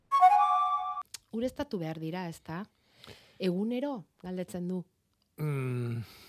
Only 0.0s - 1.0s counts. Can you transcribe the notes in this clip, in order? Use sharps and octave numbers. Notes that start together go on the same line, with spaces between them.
C#6
F#5
G#5
D6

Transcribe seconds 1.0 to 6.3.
ureztatu behar dira, ezta? Egunero galdetzen du. Mm,